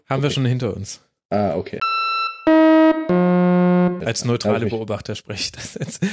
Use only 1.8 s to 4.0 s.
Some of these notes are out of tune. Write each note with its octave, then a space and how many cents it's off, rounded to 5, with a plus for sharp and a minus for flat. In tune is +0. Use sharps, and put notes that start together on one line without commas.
E6 +20
D#4 +35
F3 +40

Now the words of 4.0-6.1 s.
Als neutrale Beobachter spreche ich das jetzt.